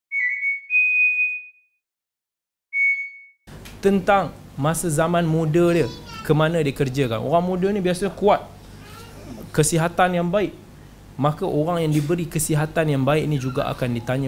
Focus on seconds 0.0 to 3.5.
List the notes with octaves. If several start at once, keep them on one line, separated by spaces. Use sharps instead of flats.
C#7
B6
C#7
C#7
D#7
C#7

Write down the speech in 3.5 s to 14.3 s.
Tentang masa zaman muda dia ke mana dia kerjakan. Orang muda ni biasa kuat kesihatan yang baik maka orang yang diberi kesihatan yang baik ni juga akan ditanya